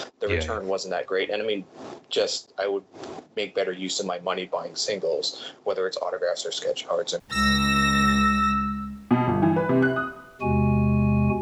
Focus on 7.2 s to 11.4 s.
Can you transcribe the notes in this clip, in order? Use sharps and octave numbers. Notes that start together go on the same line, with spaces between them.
C#2 E6 A#6
B2
G1
E3
B4
C3
F#6
D#6
E2 C3 G#3 F#4 G#5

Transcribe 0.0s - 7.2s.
the Yeah. return wasn't that great, and I mean, just I would make better use of my money buying singles, whether it's autographs or sketch cards or